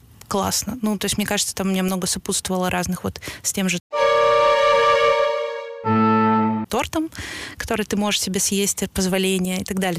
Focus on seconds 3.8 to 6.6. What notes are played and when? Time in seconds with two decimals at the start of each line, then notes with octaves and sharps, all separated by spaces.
3.94 A#4 C#5 D5
5.85 A2 A4